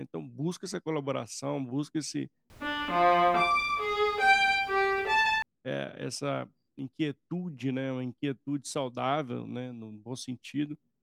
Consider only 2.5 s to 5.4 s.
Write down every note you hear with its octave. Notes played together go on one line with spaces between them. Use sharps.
D4
F3
D6
G#4
G5
G4
A5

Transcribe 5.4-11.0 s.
é, essa inquietude, né, uma inquietude saudável, né, no bom sentido,